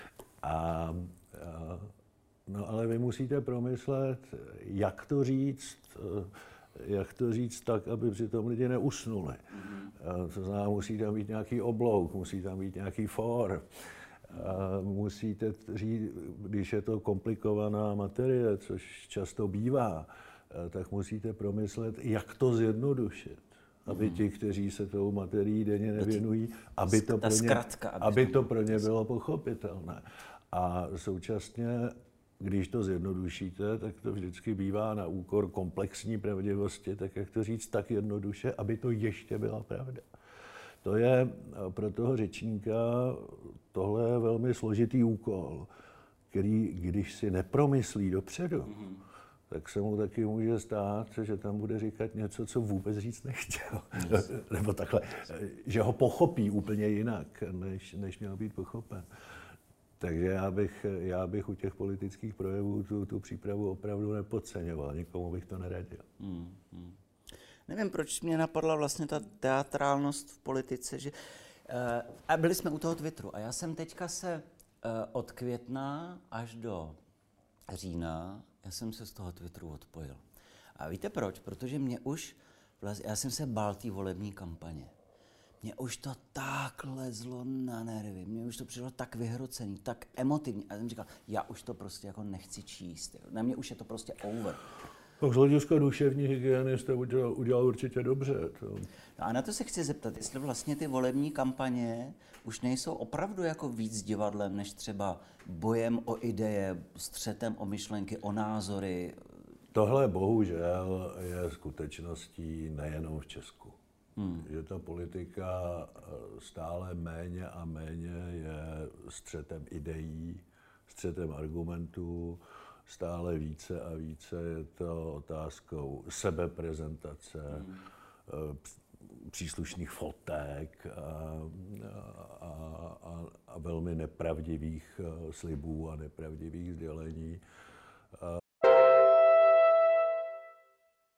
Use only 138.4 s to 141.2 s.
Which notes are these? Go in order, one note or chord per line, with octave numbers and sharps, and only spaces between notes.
G4 A#4 C5 E5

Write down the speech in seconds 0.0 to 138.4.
A, a No ale vy musíte promyslet, jak to říct, eh, jak to říct tak, aby při tom lidi neusnuli. Mm-hmm. To znamená, musí tam být nějaký oblouk, musí tam být nějaký for. Musíte říct, když je to komplikovaná materie, což často bývá, eh, tak musíte promyslet, jak to zjednodušit aby ti, kteří se tou materií denně nevěnují, aby to, pro ně, aby to pro ně bylo pochopitelné. A současně když to zjednodušíte, tak to vždycky bývá na úkor komplexní pravdivosti, tak jak to říct tak jednoduše, aby to ještě byla pravda. To je pro toho řečníka tohle je velmi složitý úkol, který, když si nepromyslí dopředu, mm-hmm. tak se mu taky může stát, že tam bude říkat něco, co vůbec říct nechtěl. Yes. Nebo takhle, že ho pochopí úplně jinak, než, než měl být pochopen. Takže já bych, já bych u těch politických projevů tu, tu přípravu opravdu nepodceňoval. Nikomu bych to neradil. Hmm, hmm. Nevím, proč mě napadla vlastně ta teatrálnost v politice, že... Uh, a byli jsme u toho Twitteru a já jsem teďka se uh, od května až do října, já jsem se z toho Twitteru odpojil. A víte proč? Protože mě už, vlastně, já jsem se bál té volební kampaně mě už to tak lezlo na nervy, mě už to přišlo tak vyhrocený, tak emotivní. A jsem říkal, já už to prostě jako nechci číst. Na mě už je to prostě over. Tak z hlediska duševní hygieny jste udělal, udělal určitě dobře. To. No a na to se chci zeptat, jestli vlastně ty volební kampaně už nejsou opravdu jako víc divadlem, než třeba bojem o ideje, střetem o myšlenky, o názory. Tohle bohužel je skutečností nejenom v Česku. Hmm. Že ta politika eh, stále méně a méně je střetem ideí, střetem argumentů, stále více a více je to otázkou sebeprezentace, hmm. příslušných fotek a, a, a, a velmi nepravdivých eh, slibů a nepravdivých sdělení.